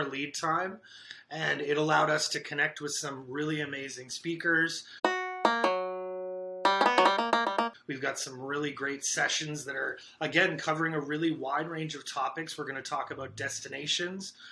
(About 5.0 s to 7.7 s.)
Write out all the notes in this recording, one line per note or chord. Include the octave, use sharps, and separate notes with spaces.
F#4
A#3
F#3
G3
C#4
B3
F#3
G3
A#3
A#3
G3
A#3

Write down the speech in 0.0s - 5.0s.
lead time and it allowed us to connect with some really amazing speakers.